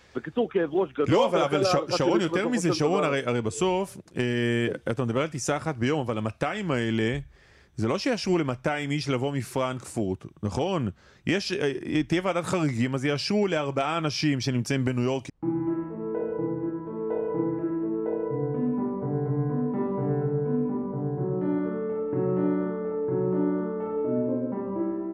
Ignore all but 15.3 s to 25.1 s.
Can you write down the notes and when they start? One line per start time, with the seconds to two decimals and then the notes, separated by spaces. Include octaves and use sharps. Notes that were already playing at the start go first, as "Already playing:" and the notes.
15.43 E3
15.67 E4
15.90 A3
16.15 B4
16.39 E3
16.63 E4
16.87 A3
17.10 B4
17.34 E3
17.58 E4
17.82 A3
18.06 B4
18.30 D3
18.54 B3
18.78 G3
19.02 D3
19.26 D3
19.50 B3
19.74 G3
19.97 D3
20.21 D3
20.45 B3
20.69 G3
20.93 D3
21.17 F#3
21.41 D4
21.65 A3
21.89 A4
22.13 F#3
22.37 D4
22.61 A3
22.85 A4
23.08 F#3
23.33 D4
23.56 A3
23.80 A4
24.04 B2
24.28 C4
24.52 G3
24.75 E4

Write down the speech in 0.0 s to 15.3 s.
בקיצור, כאב ראש גדול. לא, אבל, אבל ש- שרון, יותר מזה, שרון, הרי, הרי בסוף, אה, אתה מדבר על טיסה אחת ביום, אבל ה-200 האלה, זה לא שיאשרו ל-200 איש לבוא מפרנקפורט, נכון? יש, אה, תהיה ועדת חריגים, אז יאשרו לארבעה אנשים שנמצאים בניו יורק,